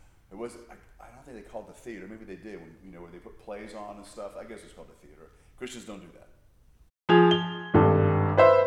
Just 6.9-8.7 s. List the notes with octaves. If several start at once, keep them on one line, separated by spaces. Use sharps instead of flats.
F3 G#4 G#6 F7
G7
G#1 G2 A4
B4 C5 E5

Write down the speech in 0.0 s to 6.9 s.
it was, I, I don't think they called the theater. Maybe they did, when, you know, where they put plays on and stuff. I guess it's called the theater. Christians don't do that.